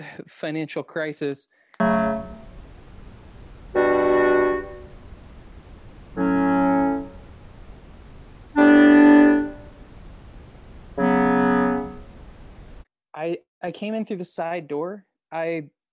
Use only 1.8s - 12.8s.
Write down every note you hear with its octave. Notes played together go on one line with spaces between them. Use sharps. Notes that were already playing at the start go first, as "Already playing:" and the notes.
Already playing: C#3 F#3 A3
B2 G3 D4 F#4
A2 F#3 C#4
A2 G3 B3 D4
C#3 F#3 B3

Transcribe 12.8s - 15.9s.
I I came in through the side door. I